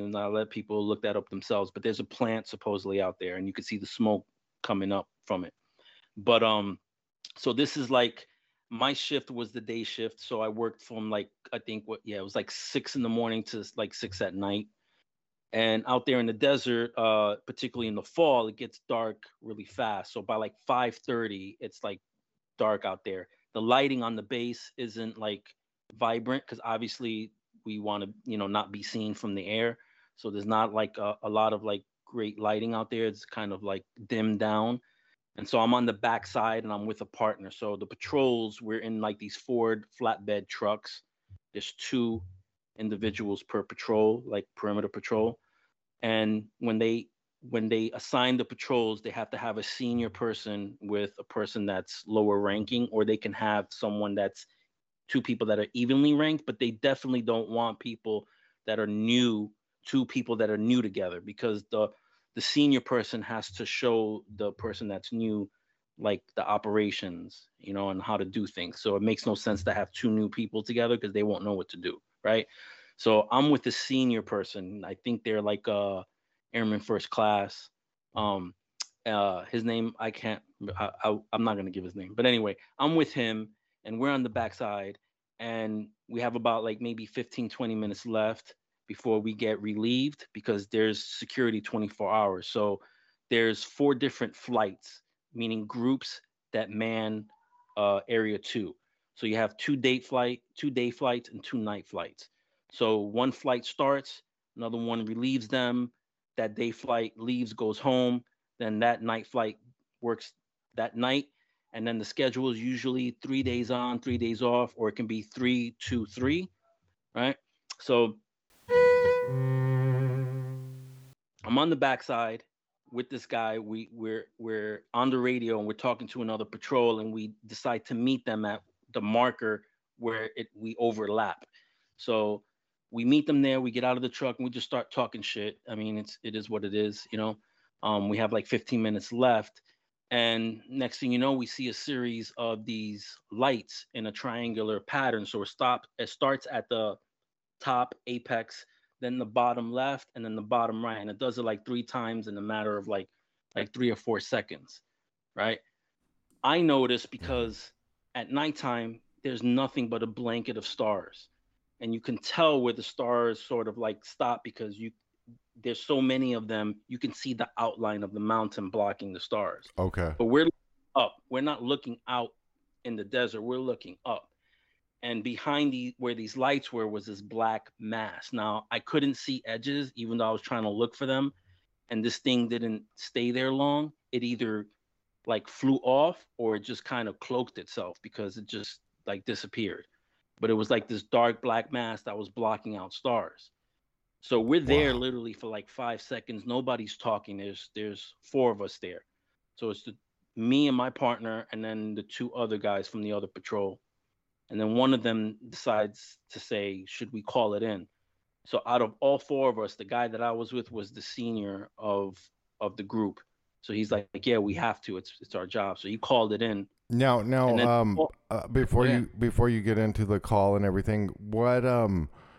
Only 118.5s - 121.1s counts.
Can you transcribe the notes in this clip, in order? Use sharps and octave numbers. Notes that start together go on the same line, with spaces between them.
B4
C3